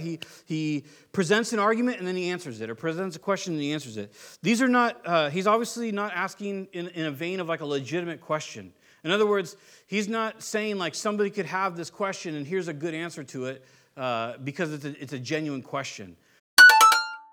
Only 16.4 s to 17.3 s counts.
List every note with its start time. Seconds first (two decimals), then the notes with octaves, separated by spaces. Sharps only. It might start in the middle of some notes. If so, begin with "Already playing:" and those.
16.58 F#6
16.69 A5
16.81 E6
16.92 F6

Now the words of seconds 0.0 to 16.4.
He, he presents an argument and then he answers it, or presents a question and he answers it. These are not, uh, he's obviously not asking in, in a vein of like a legitimate question. In other words, he's not saying like somebody could have this question and here's a good answer to it uh, because it's a, it's a genuine question.